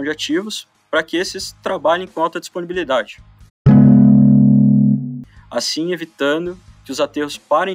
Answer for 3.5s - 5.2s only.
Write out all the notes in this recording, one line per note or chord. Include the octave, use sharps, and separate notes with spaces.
C#3 G#3 B3